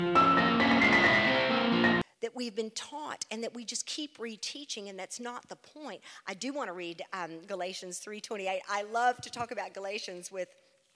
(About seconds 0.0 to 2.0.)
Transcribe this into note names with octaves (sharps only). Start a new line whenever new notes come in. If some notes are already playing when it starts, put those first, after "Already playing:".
Already playing: F3
C#4 E6
A#3 A#6
C#4 B6
B6
G#3 C7
B6
E4 A#6
C4
A#3
F3
A#6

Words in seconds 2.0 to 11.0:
that we've been taught and that we just keep reteaching and that's not the point i do want to read um, galatians 3.28 i love to talk about galatians with